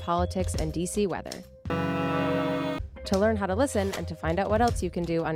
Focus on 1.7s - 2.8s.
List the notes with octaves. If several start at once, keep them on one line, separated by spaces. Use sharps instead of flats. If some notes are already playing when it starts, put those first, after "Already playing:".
Already playing: F#2 C#3 E3
D#4